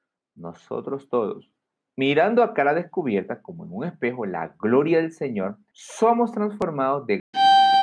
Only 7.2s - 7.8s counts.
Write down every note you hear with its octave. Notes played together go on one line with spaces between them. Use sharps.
G5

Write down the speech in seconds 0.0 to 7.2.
nosotros todos, mirando a cara descubierta como en un espejo la gloria del Señor, somos transformados de